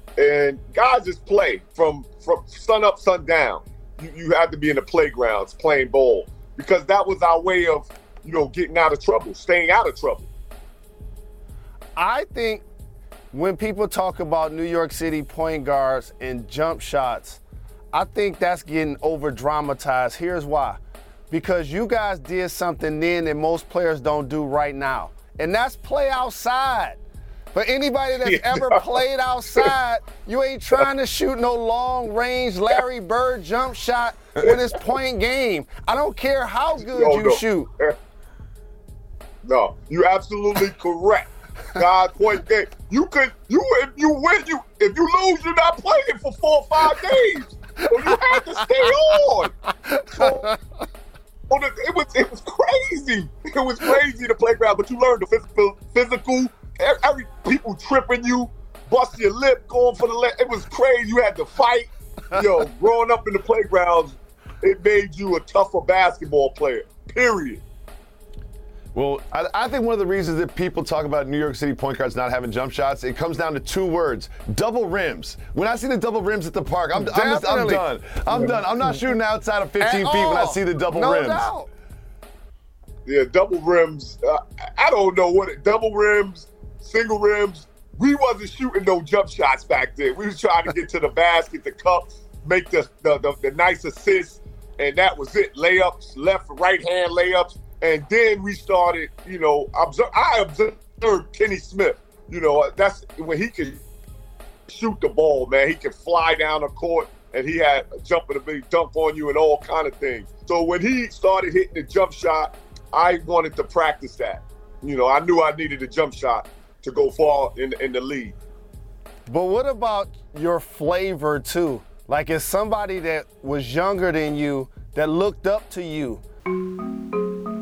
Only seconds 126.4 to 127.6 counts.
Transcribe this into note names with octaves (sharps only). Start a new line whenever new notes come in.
F#3 F#4
A3 C4
F#3 G#4
A3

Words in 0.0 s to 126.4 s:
and guys just play from from sun up, sun down. You, you have to be in the playgrounds playing ball because that was our way of you know getting out of trouble, staying out of trouble. I think when people talk about New York City point guards and jump shots, I think that's getting over dramatized. Here's why because you guys did something then that most players don't do right now, and that's play outside. For anybody that's ever played outside, you ain't trying to shoot no long range Larry Bird jump shot when it's point game. I don't care how good no, you no. shoot. No, you're absolutely correct. God, point game. You could you if you win you if you lose you're not playing for four or five days. So you have to stay on. So, it was it was crazy. It was crazy the playground, but you learned the physical physical. Every people tripping you, bust your lip, going for the left. It was crazy. You had to fight. Yo, growing up in the playgrounds, it made you a tougher basketball player. Period. Well, I, I, think one of the reasons that people talk about New York City point guards not having jump shots, it comes down to two words: double rims. When I see the double rims at the park, I'm, I'm, just, I'm done. I'm done. I'm not shooting outside of 15 at feet all. when I see the double no rims. Doubt. Yeah, double rims. Uh, I don't know what it, double rims, single rims. We wasn't shooting no jump shots back then. We was trying to get to the basket, the cup, make the the, the, the nice assist, and that was it. Layups, left, right hand layups and then we started, you know, observe, I observed Kenny Smith. You know, that's when he could shoot the ball, man. He could fly down the court and he had a jump and a big dunk on you and all kind of things. So when he started hitting the jump shot, I wanted to practice that. You know, I knew I needed a jump shot to go far in, in the league. But what about your flavor too? Like, as somebody that was younger than you, that looked up to you,